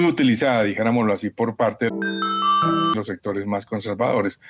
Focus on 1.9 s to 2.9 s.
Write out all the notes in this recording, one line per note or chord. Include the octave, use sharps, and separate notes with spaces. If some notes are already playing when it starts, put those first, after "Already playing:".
Already playing: G3 E4 A4
G6
E6
D6
E3 G3 E4 E6